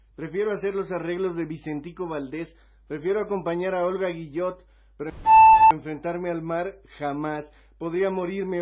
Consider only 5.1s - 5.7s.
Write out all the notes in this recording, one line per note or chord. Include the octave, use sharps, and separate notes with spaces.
A5